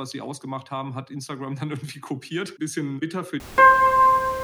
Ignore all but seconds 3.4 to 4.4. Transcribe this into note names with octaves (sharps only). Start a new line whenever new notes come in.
C5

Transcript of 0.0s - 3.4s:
was sie ausgemacht gemacht haben, hat Instagram dann irgendwie kopiert. Bisschen bitter für